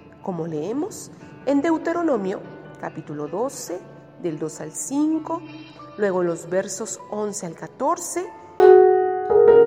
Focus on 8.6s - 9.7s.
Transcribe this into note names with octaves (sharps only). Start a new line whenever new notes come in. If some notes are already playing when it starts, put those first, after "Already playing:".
Already playing: F#4 G#4
G#4 A#4
A#4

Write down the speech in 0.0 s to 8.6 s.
como leemos en Deuteronomio capítulo 12, del 2 al 5, luego los versos 11 al 14,